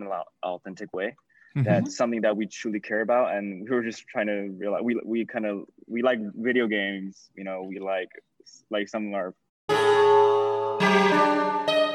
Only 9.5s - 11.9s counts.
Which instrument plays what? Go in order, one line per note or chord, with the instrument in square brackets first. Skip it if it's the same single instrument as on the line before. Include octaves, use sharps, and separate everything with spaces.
[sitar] A2 G#4
F#3 G4
D4
D#5